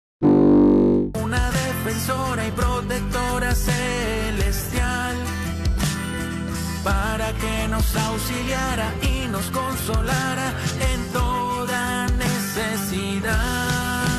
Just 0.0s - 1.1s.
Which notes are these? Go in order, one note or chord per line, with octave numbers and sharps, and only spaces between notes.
G1 D3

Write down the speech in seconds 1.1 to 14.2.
una defensora y protectora celestial para que nos auxiliara y nos consolara en toda necesidad.